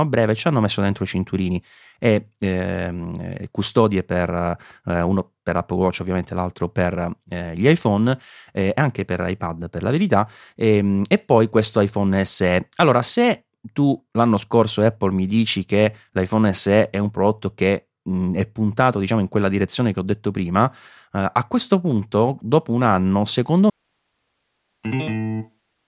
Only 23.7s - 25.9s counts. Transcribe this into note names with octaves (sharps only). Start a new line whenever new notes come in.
A2
C3
D#3
A2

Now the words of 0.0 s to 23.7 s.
breve, ci hanno messo dentro cinturini e eh, custodie per eh, uno per Apple Watch, ovviamente l'altro per eh, gli iPhone e anche per iPad per la verità, e, ehm, e poi questo iPhone SE. Allora, se tu l'anno scorso Apple mi dici che l'iPhone SE è un prodotto che mh, è puntato diciamo in quella direzione che ho detto prima, eh, a questo punto, dopo un anno, secondo